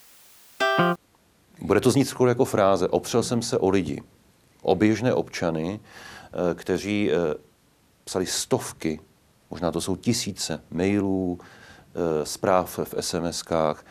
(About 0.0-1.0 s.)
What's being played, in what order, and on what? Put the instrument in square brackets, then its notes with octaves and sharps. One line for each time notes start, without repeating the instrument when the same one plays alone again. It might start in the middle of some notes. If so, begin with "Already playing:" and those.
[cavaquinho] G4 E5
[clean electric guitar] F3